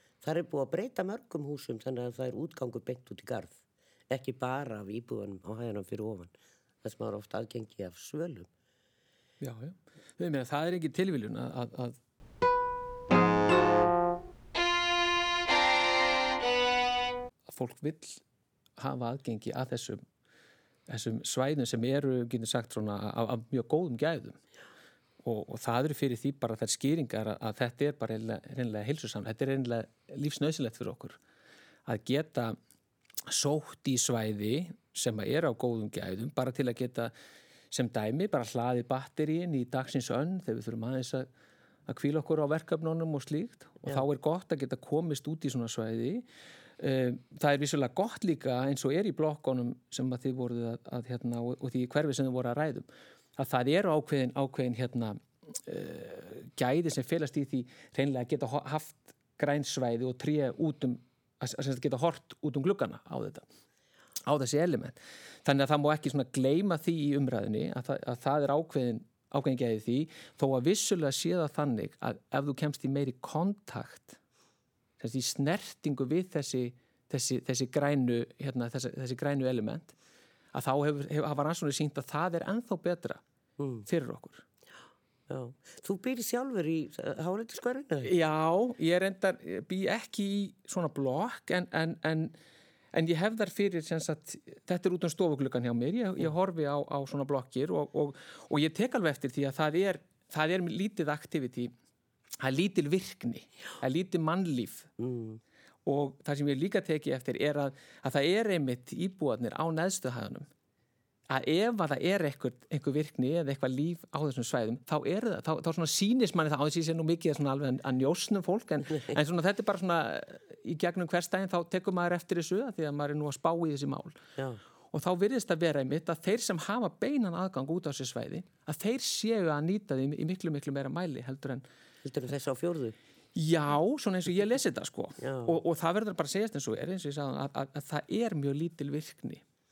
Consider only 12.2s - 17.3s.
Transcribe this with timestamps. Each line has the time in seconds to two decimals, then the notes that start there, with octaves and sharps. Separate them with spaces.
12.42 B4
13.11 G#2 F3 G#3 B3 G#4
13.49 F3 F4 F#4 D#6 E7
14.55 F4
15.48 C4 D4 F4 G5 A#5 C7
16.41 B3 B4 F#5